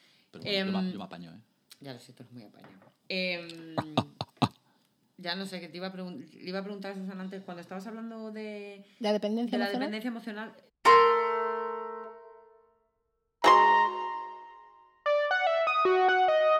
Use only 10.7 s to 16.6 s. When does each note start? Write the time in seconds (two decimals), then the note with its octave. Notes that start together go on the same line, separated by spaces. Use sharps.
10.85 A3 A#4 C6
13.44 G#3 F#4 A#5 C6
15.06 D5
15.31 F#5
15.47 E5
15.67 D#6
15.85 F#4
16.08 F#5
16.28 D#5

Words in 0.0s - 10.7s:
Pero bueno, yo, Em, me, yo me apaño, ¿eh? Ya lo sé, tú eres muy apañado. Em, ya no sé, que te iba a, pregun- le iba a preguntar a Susana antes, cuando estabas hablando de, La dependencia de la emocional. dependencia emocional,